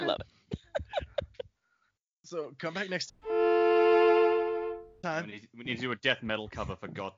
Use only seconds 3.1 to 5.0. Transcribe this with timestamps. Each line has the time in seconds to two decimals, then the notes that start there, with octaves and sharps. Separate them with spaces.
3.26 F4 A4